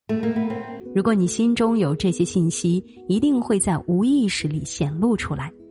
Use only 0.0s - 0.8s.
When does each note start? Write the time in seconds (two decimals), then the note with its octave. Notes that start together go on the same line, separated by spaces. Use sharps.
0.09 A3
0.23 A#3
0.36 B3
0.50 C4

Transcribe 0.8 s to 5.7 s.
如果你心中有这些信息，一定会在无意识里显露出来，